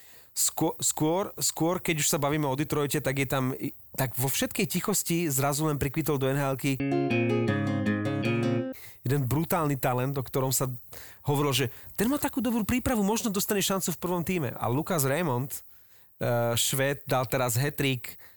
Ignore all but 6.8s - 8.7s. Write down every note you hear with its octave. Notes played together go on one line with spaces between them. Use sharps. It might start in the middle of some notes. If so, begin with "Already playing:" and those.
Already playing: C#3
F4
A#2 C4
G#4
G#2 C#3
C4
G#2 G#3
C#3
A#2 C#3
C4